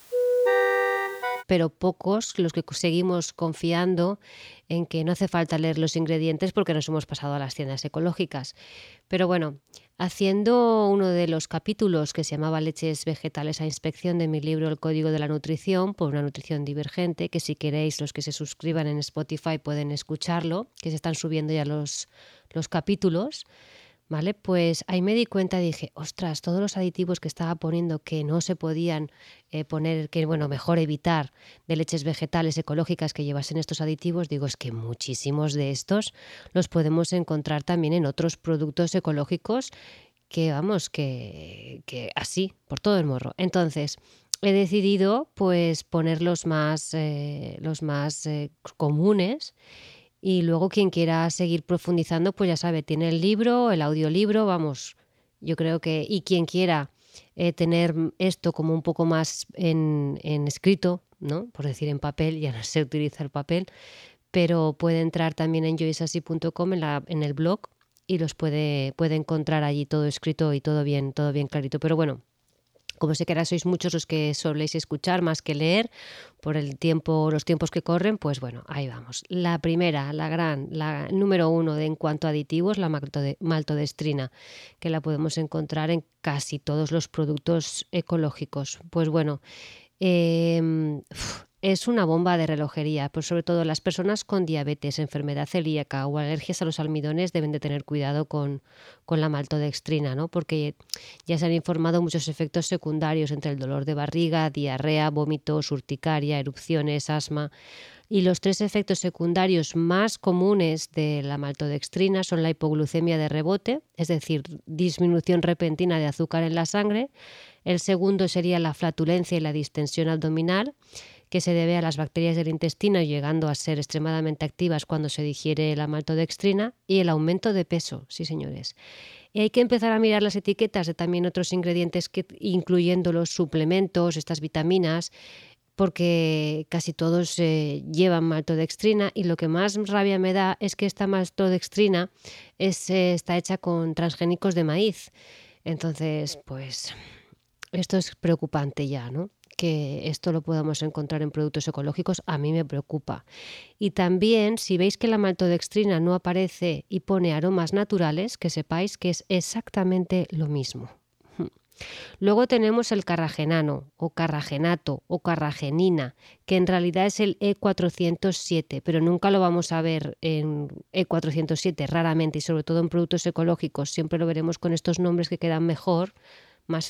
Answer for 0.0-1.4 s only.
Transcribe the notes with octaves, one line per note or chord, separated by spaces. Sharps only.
B4
G4 A#5
B4 F#5 B5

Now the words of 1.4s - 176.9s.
pero pocos los que seguimos confiando en que no hace falta leer los ingredientes porque nos hemos pasado a las tiendas ecológicas. Pero bueno, haciendo uno de los capítulos que se llamaba Leches Vegetales a Inspección de mi libro El Código de la Nutrición, por una nutrición divergente, que si queréis los que se suscriban en Spotify pueden escucharlo, que se están subiendo ya los, los capítulos. ¿Vale? Pues ahí me di cuenta y dije, ostras, todos los aditivos que estaba poniendo que no se podían eh, poner, que bueno, mejor evitar de leches vegetales ecológicas que llevasen estos aditivos, digo, es que muchísimos de estos los podemos encontrar también en otros productos ecológicos que, vamos, que, que así, por todo el morro. Entonces, he decidido pues poner los más, eh, los más eh, comunes y luego quien quiera seguir profundizando, pues ya sabe, tiene el libro, el audiolibro, vamos, yo creo que, y quien quiera eh, tener esto como un poco más en, escrito, ¿no? Por decir en papel, ya no sé utilizar el papel, pero puede entrar también en joysassi.com en, en el blog y los puede, puede encontrar allí todo escrito y todo bien, todo bien clarito. Pero bueno, como sé que ahora sois muchos los que soléis escuchar más que leer por el tiempo, los tiempos que corren, pues bueno, ahí vamos. La primera, la gran, la número uno de en cuanto a aditivos, la maltodestrina, que la podemos encontrar en casi todos los productos ecológicos. Pues bueno, eh, es una bomba de relojería, pues sobre todo las personas con diabetes, enfermedad celíaca o alergias a los almidones deben de tener cuidado con, la maltodextrina, ¿no? porque ya se han informado muchos efectos secundarios entre el dolor de barriga, diarrea, vómitos, urticaria, erupciones, asma. Y los tres efectos secundarios más comunes de la maltodextrina son la hipoglucemia de rebote, es decir, disminución repentina de azúcar en la sangre. El segundo sería la flatulencia y la distensión abdominal que se debe a las bacterias del intestino llegando a ser extremadamente activas cuando se digiere la maltodextrina y el aumento de peso, sí señores. Y hay que empezar a mirar las etiquetas de también otros ingredientes, que, incluyendo los suplementos, estas vitaminas, porque casi todos eh, llevan maltodextrina y lo que más rabia me da es que esta maltodextrina es, eh, está hecha con transgénicos de maíz. Entonces, pues esto es preocupante ya, ¿no? Que esto lo podamos encontrar en productos ecológicos, a mí me preocupa. Y también, si veis que la maltodextrina no aparece y pone aromas naturales, que sepáis que es exactamente lo mismo. Luego tenemos el carragenano o carragenato o carragenina, que en realidad es el E407, pero nunca lo vamos a ver en E407 raramente y sobre todo en productos ecológicos, siempre lo veremos con estos nombres que quedan mejor, más